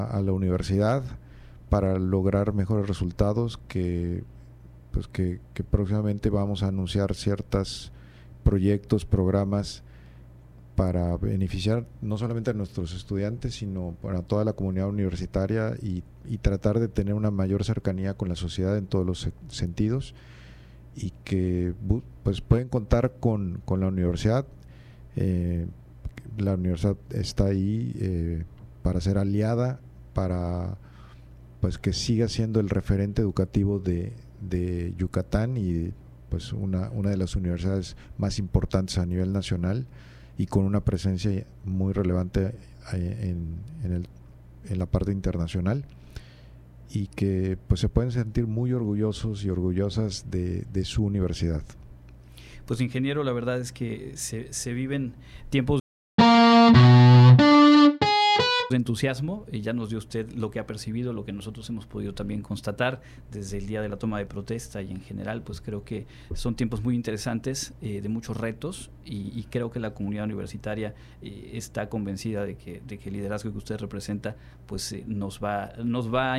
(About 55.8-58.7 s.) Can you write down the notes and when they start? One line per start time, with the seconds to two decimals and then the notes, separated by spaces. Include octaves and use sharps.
56.19 A#3 A#4
56.74 B2
57.39 D4
58.02 G#4
58.40 B4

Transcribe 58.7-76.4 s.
de entusiasmo y ya nos dio usted lo que ha percibido, lo que nosotros hemos podido también constatar desde el día de la toma de protesta y en general, pues creo que son tiempos muy interesantes, eh, de muchos retos y, creo que la comunidad universitaria eh, está convencida de que, el liderazgo que usted representa pues eh, nos, va, nos va